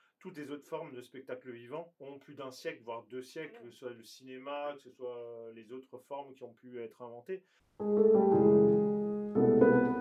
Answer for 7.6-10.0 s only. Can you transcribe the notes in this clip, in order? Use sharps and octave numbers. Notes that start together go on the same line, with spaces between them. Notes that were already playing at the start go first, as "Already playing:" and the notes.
G#3 G#4
A3 A4
G3 G4
F#2 C#3 E3 G#3 G#4
C2 B2 G#3 A3 B3 A4
B3 B4